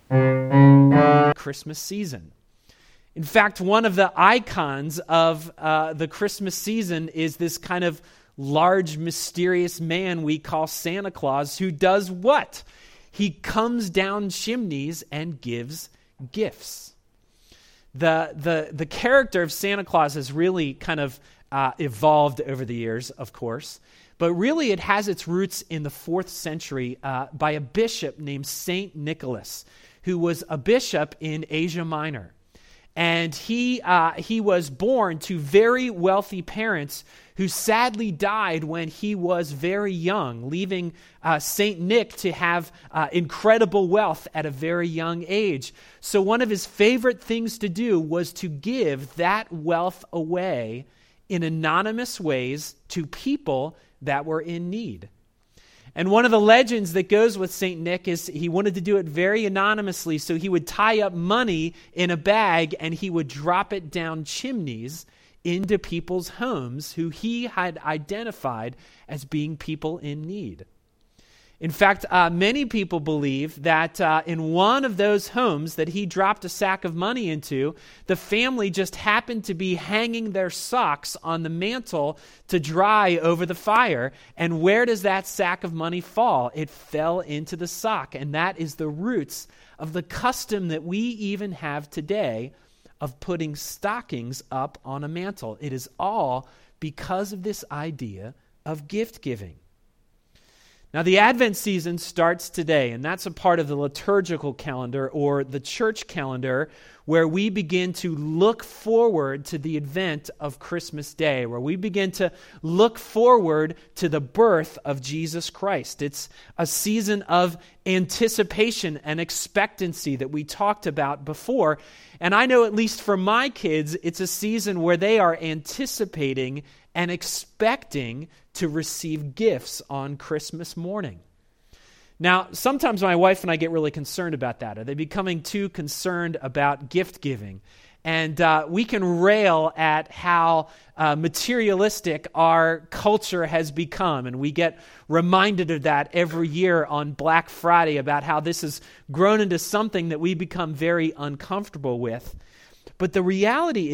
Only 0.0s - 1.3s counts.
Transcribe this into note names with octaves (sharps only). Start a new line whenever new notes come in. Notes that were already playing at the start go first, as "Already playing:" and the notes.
C3
C#3
D3